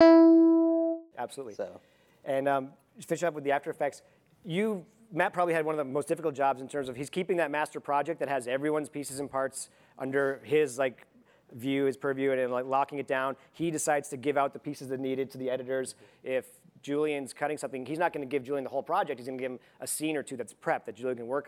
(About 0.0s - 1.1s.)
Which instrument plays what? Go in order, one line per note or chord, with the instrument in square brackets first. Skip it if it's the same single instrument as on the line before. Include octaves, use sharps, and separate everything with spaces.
[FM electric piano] E4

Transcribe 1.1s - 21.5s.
absolutely. So. And um, finish up with the After Effects. You, Matt, probably had one of the most difficult jobs in terms of he's keeping that master project that has everyone's pieces and parts under his like view, his purview, and, like locking it down. He decides to give out the pieces that needed to the editors. If Julian's cutting something, he's not going to give Julian the whole project. He's going to give him a scene or two that's prepped that Julian can work